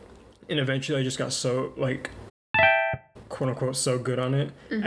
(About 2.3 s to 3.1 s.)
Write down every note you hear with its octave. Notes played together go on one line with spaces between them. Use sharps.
E5 G5 A5